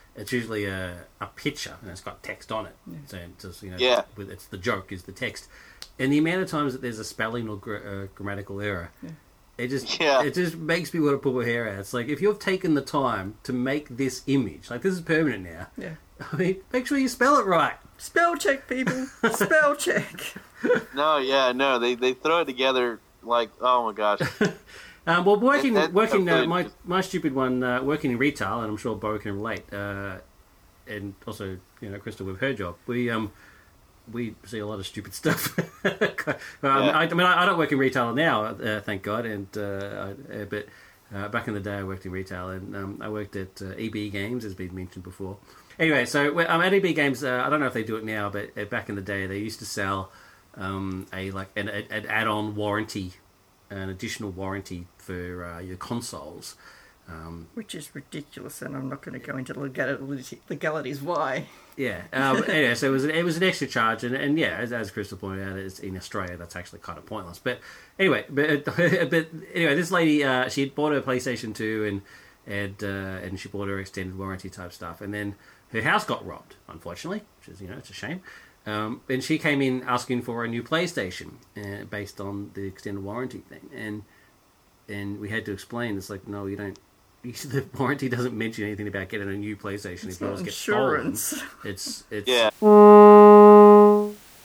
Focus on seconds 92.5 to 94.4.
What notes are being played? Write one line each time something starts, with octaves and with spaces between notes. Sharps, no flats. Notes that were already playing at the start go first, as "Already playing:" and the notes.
G#3